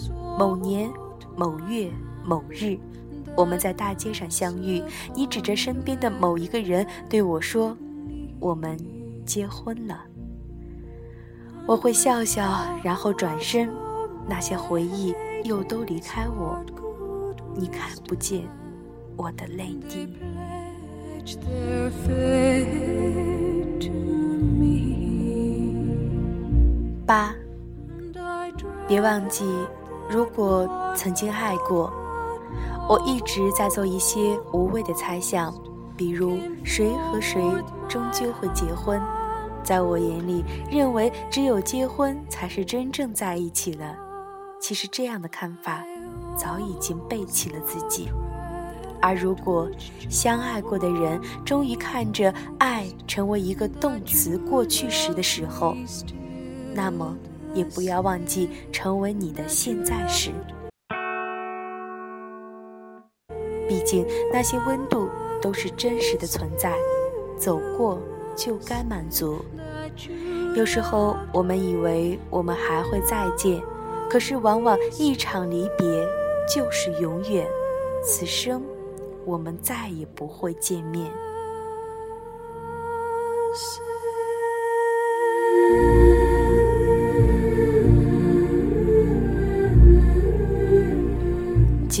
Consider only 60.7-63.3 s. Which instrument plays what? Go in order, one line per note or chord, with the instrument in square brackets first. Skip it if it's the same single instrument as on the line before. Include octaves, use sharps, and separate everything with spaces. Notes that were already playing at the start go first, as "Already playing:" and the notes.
[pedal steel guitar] A3 F#4